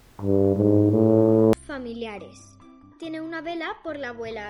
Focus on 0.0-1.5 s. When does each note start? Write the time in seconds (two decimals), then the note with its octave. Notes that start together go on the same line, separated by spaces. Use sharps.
0.21 G2
0.56 G#2
0.91 A2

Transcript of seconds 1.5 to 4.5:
familiares. Tiene una vela por la abuela